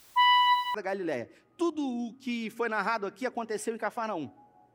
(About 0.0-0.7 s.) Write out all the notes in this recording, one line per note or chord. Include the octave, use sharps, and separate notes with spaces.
B5